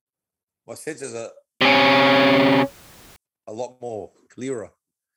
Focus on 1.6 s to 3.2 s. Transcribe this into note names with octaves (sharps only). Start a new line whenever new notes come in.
C3 C#4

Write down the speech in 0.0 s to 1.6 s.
my senses are